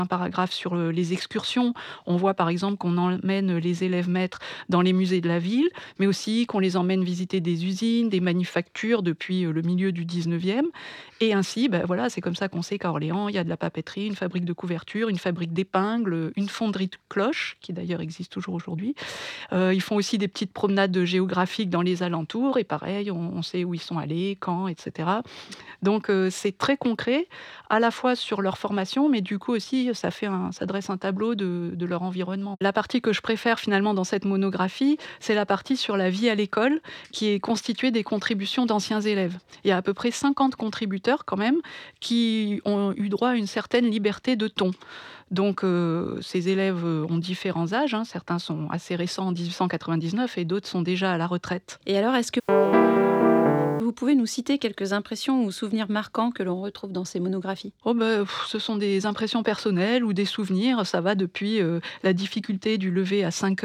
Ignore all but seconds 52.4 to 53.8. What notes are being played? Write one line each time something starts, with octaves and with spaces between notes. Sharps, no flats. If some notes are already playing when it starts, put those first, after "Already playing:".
D3 G3
E3
A#3 E4 G4
E3
G3
A#3 E4 G4
D3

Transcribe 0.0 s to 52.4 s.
paragraphe sur euh, les excursions. On voit par exemple qu'on emmène les élèves maîtres dans les musées de la ville, mais aussi qu'on les emmène visiter des usines, des manufactures depuis euh, le milieu du 19e. Et ainsi, ben voilà, c'est comme ça qu'on sait qu'à Orléans, il y a de la papeterie, une fabrique de couverture, une fabrique d'épingles, une fonderie de cloches, qui d'ailleurs existe toujours aujourd'hui. Euh, ils font aussi des petites promenades géographiques dans les alentours, et pareil, on, sait où ils sont allés, quand, etc. Donc c'est très concret, à la fois sur leur formation, mais du coup aussi, ça, fait un, dresse un tableau de, leur environnement. La partie que je préfère finalement dans cette monographie, c'est la partie sur la vie à l'école, qui est constituée des contributions d'anciens élèves. Il y a à peu près 50 contributeurs quand même qui ont eu droit à une certaine liberté de ton. Donc euh, ces élèves euh, ont différents âges, hein. certains sont assez récents en 1899 et d'autres sont déjà à la retraite. Et alors est-ce que